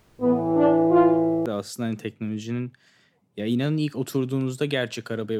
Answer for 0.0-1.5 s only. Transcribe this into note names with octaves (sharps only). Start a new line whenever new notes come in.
A2 E3 B3
D4
F4